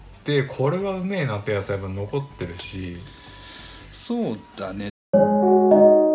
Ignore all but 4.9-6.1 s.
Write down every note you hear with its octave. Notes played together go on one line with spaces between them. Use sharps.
G#3 C#5
F#4
D#4 D#5